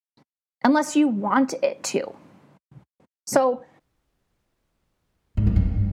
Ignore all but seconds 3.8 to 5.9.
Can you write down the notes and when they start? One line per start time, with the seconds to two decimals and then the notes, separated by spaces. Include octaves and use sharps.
5.37 G#2
5.47 E3
5.56 G2